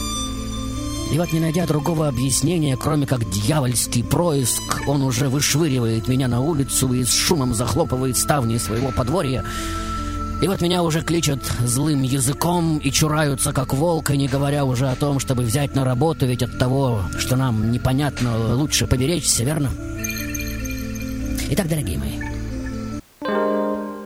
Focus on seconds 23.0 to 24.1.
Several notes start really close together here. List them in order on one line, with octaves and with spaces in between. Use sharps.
D4 C5 G#3 G4 A#4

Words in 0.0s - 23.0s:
И вот, не найдя другого объяснения, кроме как дьявольский происк, он уже вышвыривает меня на улицу и с шумом захлопывает ставни своего подворья, и вот меня уже кличут злым языком и чураются как волка, не говоря уже о том, чтобы взять на работу, ведь от того, что нам непонятно, лучше поберечься, верно? Итак, дорогие мои,